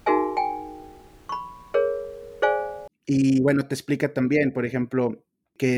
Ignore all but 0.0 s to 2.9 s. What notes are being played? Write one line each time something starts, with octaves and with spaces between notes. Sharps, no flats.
D#4 F#4 G#4 A#4 E5 G#5
G5 G#5
B5 C#6
G#4 A#4 C#5
G#4 C5 D5 F5 G#5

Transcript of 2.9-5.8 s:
Y bueno, te explica también, por ejemplo, que